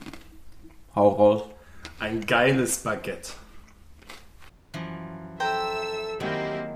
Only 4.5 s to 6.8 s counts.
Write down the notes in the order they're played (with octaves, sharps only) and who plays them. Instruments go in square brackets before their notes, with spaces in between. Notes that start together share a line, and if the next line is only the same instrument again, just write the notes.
[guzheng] F#2 E3 F3
[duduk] A4 [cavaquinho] C5 G5 A#5 [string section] E5 E6
[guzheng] D#3 F#3 G#3 [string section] A#3 C4 E4 [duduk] G4